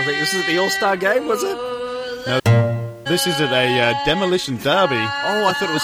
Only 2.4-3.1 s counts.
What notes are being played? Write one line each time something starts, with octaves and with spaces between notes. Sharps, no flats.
A#2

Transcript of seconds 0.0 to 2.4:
think this is the All Star game, was it? No,